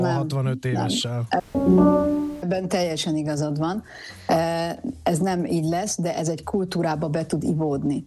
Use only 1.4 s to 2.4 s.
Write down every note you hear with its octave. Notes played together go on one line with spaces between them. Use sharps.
C#4
F#3
D4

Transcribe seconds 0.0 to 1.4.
65 évessel. Nem.